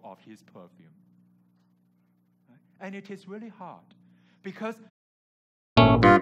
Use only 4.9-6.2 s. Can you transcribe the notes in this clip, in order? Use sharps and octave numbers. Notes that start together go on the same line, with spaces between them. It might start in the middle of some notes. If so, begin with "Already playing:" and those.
G#1 A#2 A3 C#4
G2 F4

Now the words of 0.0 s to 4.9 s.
of his perfume. And it is really hard. Because